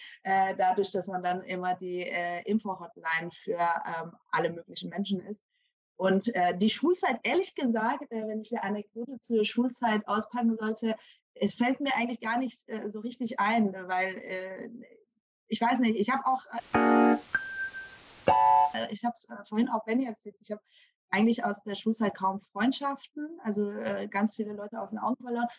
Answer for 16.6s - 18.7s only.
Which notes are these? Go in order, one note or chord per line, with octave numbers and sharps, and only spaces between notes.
A#3 D4 F#4 G#4
G6
C#5 F#5 A5 B5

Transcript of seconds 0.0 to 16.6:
äh, dadurch, dass man dann immer die äh, Info-Hotline für ähm, alle möglichen Menschen ist. Und die Schulzeit, ehrlich gesagt, wenn ich eine Anekdote zur Schulzeit auspacken sollte, es fällt mir eigentlich gar nicht so richtig ein, weil ich weiß nicht, ich habe auch,